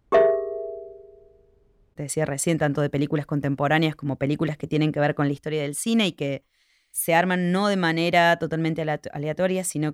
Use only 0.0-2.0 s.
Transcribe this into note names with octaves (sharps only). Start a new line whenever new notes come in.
G4 G#4 A#4 E5